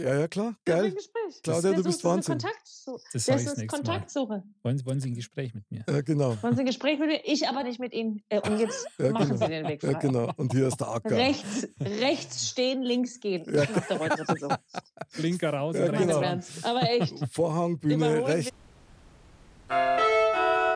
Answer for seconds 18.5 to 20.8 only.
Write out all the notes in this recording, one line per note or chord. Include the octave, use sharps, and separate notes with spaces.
C3 F5
A4 E5
E4 F#4 A4 E5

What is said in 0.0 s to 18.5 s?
Ja, ja, klar. Der Geil. ein Gespräch. Claudia, Der du bist so Wahnsinn. Kontaktsuche. Das Der das ist. Kontaktsuche. Wollen, wollen Sie ein Gespräch mit mir? Ja, genau. Wollen Sie ein Gespräch mit mir? Ich aber nicht mit Ihnen. Äh, und jetzt Ja, machen genau. Sie den Weg frei. Ja, genau. Und hier ist der Acker. Rechts, rechts stehen, links gehen. Ja. Ich der so. Linker raus Ja, genau. Aber echt. Vorhang, Bühne, Überholen rechts.